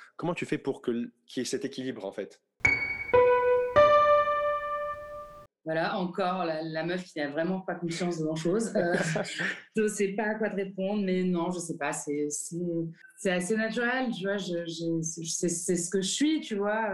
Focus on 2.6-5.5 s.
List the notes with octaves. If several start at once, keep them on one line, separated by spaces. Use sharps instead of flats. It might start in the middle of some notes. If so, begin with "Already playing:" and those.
C#7
B4
D5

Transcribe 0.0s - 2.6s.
Comment tu fais pour qu'il y ait cet équilibre en fait?